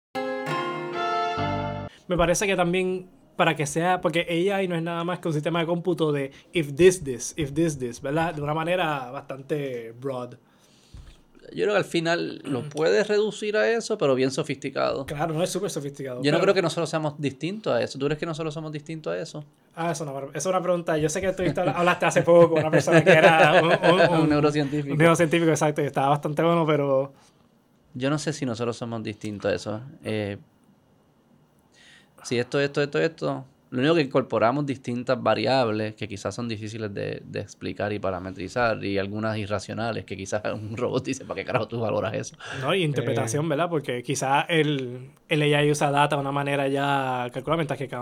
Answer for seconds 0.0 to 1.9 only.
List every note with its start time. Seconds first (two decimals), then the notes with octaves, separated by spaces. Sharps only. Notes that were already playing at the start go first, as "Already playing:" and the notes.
0.15 C4 G#4
0.46 D#3 A#3 F4
0.93 A4 F5
1.37 G1 D4